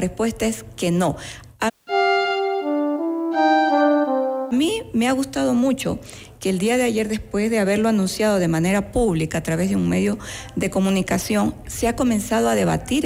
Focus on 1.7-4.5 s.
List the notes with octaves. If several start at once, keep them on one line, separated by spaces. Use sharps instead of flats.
G4 F5
G4
D4
E4
D#4 G5
D4
C4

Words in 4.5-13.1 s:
mí me ha gustado mucho que el día de ayer, después de haberlo anunciado de manera pública a través de un medio de comunicación, se ha comenzado a debatir